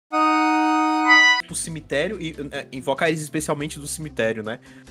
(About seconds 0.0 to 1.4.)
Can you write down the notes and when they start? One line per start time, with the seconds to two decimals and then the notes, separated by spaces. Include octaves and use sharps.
0.13 D#4 F#5 D#6
1.07 B5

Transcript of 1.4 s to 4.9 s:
pro cemitério e é, invocar eles especialmente do cemitério, né?